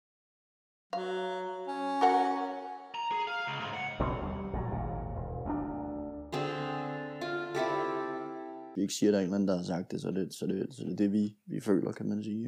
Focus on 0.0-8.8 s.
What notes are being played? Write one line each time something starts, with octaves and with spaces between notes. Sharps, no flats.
F#3 F5
C#4
F#4 A#4 F#5
A#5
G#4
F5
C#2
G#2
F#5
D#2 B2 D3 F#3
G3
A#1 G#2 C3 F#3
G#1 D#2 A#2
E1
D2 A#3 D4
D3 C4 G#4 C5
F4
C4 E4 G4 A4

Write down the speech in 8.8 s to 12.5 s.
vi ikke siger, at der er en eller anden, der har sagt det, så er det så det, så er det, det vi, vi føler, kan man sige.